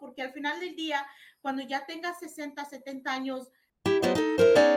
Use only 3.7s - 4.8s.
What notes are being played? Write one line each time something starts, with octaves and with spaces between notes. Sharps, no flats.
E4 G4
F#3 G3 B3 F4 C5 D#5
D#4 A4
F2 E4 A#4 C5
B3 C#4 D#4 G#4 C#5 D5